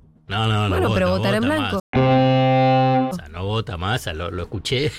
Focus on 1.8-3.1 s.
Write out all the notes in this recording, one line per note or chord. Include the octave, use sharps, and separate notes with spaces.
C3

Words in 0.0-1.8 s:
No, no, no. Bueno, vota, pero votar en blanco.